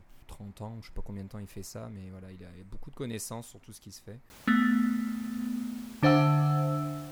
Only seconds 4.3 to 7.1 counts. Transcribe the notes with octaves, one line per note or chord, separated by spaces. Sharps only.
A3 B3
D3 D4 C5 E5 F#5 E6